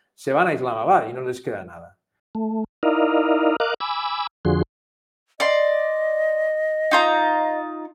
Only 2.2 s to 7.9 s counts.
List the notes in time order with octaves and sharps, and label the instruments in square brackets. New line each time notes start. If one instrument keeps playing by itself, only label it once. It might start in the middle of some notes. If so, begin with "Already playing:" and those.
[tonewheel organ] A3
D#4 E4 A#4 D5 D#5 F5
A#4 D#5 F5 D6 F#6
G#5 B5 D6 E6
F2 D3 F3 F#4 G#4 C6
[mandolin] D5 C6 [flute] D#5
[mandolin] D#4 F4 A#5